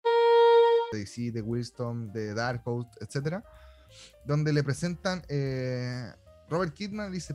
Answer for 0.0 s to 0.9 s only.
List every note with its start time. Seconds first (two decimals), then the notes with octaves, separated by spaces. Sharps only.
0.05 A#4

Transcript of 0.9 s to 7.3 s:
DC, de Wisdom, de Darkhold, etcétera, donde le presentan eh, Robert Kidman dice,